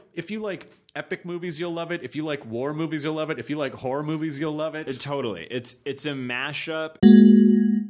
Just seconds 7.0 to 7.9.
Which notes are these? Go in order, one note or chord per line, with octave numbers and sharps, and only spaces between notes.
G#3 A#3 F#4